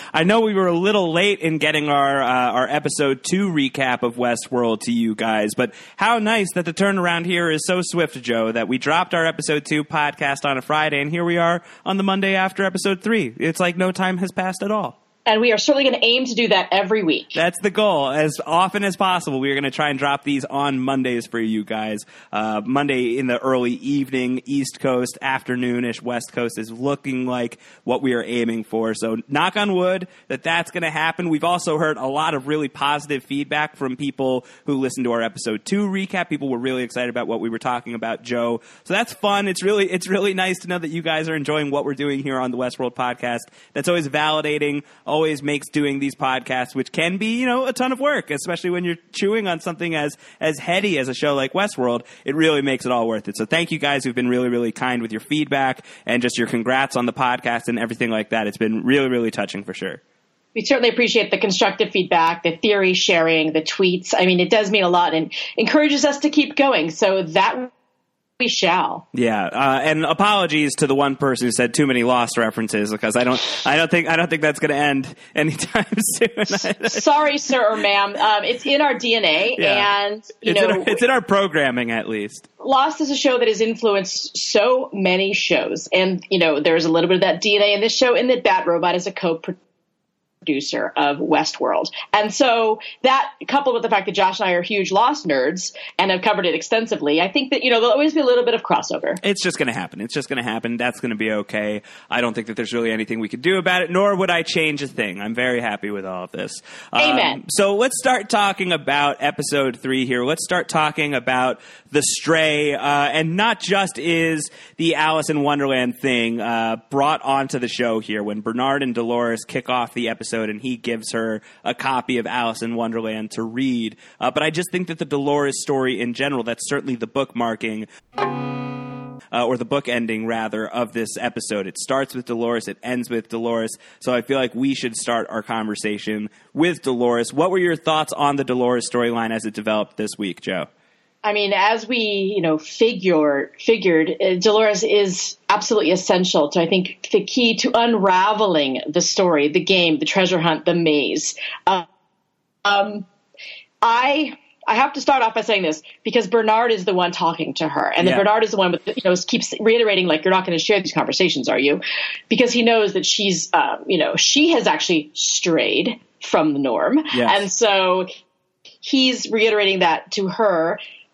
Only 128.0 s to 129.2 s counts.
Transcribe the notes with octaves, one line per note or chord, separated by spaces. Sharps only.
C#3 F3 B3 G4 G#4